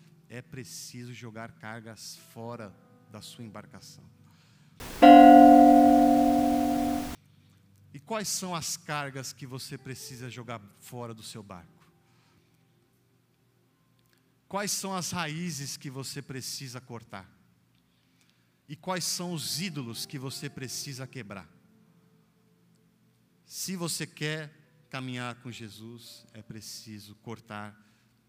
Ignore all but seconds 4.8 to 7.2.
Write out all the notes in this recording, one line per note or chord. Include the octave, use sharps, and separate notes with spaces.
B3 D4 C5 F5 F#5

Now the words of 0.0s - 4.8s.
é preciso jogar cargas fora da sua embarcação.